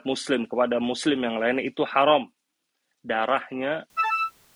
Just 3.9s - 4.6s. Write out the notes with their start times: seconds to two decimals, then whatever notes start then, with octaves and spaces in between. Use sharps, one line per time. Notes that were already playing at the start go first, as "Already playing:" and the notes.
3.97 E6
4.04 A5
4.10 E6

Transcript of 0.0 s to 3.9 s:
muslim kepada muslim yang lain itu haram. Darahnya,